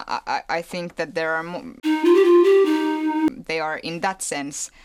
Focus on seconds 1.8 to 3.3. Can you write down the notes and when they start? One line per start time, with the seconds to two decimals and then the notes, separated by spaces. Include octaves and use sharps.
1.84 D#4
2.05 F4
2.15 G4
2.25 F4
2.44 G4
2.65 D#4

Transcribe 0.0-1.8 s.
I, I- think that there are